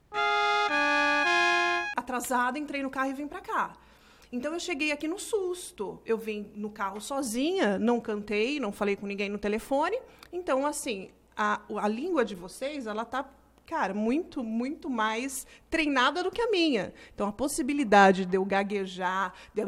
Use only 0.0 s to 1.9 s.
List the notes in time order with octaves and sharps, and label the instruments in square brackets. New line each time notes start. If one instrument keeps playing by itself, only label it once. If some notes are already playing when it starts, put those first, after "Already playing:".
[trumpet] G#4 [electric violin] F5
[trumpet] D4 [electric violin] G#5
[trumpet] F4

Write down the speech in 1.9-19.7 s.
atrasada, entrei no carro e vim para cá. Então eu cheguei aqui no susto. Eu vim no carro sozinha, não cantei, não falei com ninguém no telefone. Então, assim, a, a língua de vocês, ela tá cara, muito, muito mais treinada do que a minha. Então, a possibilidade de eu gaguejar, de